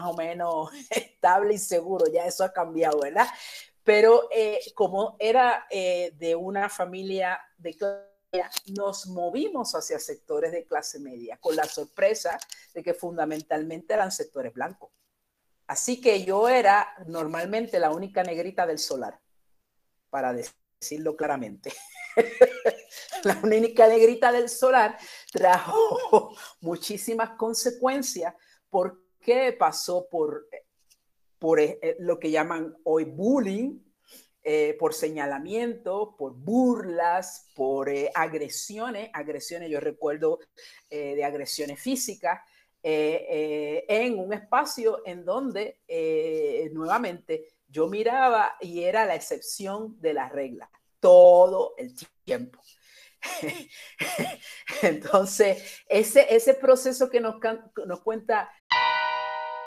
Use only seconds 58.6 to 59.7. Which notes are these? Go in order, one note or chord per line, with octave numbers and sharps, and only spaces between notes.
B4 D#5 G5 A#5 B5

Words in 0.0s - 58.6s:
o menos estable y seguro. Ya eso ha cambiado, ¿verdad? Pero eh, como era de una familia de nos movimos hacia sectores de clase media, con la sorpresa de que fundamentalmente eran sectores blancos. Así que yo era normalmente la única negrita del solar, para decirlo claramente. la única negrita del solar trajo muchísimas consecuencias porque pasó por, por eh, lo que llaman hoy bullying, eh, por señalamiento, por burlas, por eh, agresiones, agresiones, yo recuerdo eh, de agresiones físicas, en un espacio en donde nuevamente yo miraba y era la excepción de la regla todo el tiempo. Entonces, ese, ese proceso que nos, nos cuenta